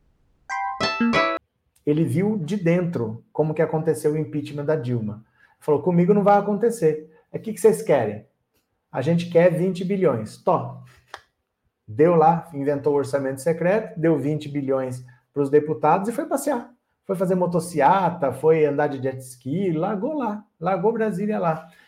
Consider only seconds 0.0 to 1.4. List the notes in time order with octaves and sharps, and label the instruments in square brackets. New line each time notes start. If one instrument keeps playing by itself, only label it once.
[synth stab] G5 B5 C6
[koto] E5 A5
[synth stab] A#3
[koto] E4 B4 C#5 [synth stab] D6 C#7 D7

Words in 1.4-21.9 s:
Ele viu de dentro como que aconteceu o impeachment da Dilma. Falou: comigo não vai acontecer. O que, que vocês querem? A gente quer 20 bilhões. Tó. Deu lá, inventou o orçamento secreto, deu 20 bilhões para os deputados e foi passear. Foi fazer motociata, foi andar de jet ski, largou lá, largou Brasília lá.